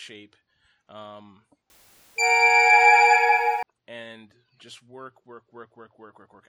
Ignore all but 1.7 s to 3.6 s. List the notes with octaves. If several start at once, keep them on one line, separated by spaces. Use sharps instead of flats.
A#4 F#5 G#5 D7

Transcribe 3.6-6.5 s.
and just work, work, work, work, work, work, work.